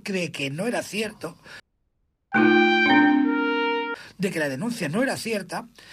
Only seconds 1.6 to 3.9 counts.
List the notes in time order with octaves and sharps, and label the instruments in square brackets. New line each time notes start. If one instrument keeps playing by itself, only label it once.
[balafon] A3 D#4 F4 [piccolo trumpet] G5
[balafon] C4 D4
[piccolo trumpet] A#4